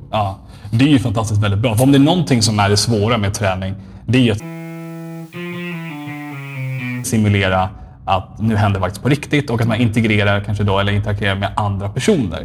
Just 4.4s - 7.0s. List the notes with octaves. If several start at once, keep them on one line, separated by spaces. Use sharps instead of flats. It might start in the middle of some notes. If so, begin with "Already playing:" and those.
Already playing: E3
F3
F3
E3
D3
D3
C#3
C3
B2